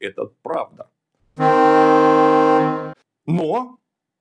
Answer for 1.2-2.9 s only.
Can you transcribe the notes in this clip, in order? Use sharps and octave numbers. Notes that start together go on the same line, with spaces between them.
D#3 C4